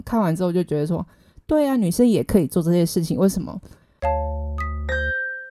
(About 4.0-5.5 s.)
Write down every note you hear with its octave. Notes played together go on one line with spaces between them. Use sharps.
D2 C#5 F5 A5
D#6 B6
C5 G6 A#6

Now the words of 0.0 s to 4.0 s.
看完之后就觉得说，对啊，女生也可以做这些事情。为什么？